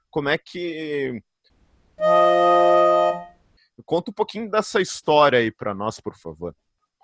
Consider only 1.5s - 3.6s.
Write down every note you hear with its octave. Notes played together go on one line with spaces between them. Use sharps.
F3 D#5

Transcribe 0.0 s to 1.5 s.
Como é que.